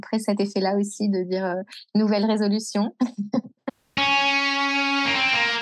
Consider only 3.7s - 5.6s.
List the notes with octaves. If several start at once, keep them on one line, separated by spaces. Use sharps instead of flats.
C#4
A#3
C4
A#3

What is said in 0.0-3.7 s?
près cet effet-là aussi, de dire nouvelle résolution.